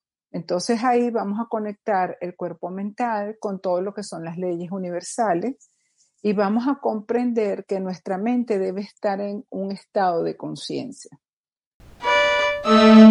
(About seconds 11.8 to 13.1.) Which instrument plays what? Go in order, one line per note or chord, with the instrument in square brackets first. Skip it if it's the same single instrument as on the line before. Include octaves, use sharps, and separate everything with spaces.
[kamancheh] B4 D5
[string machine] A3 [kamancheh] D#5 E6